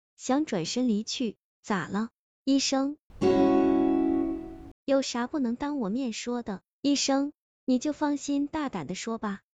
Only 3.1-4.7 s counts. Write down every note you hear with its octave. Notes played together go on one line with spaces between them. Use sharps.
G#3 C#4 E4 F#4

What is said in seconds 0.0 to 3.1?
想转身离去。咋了，医生？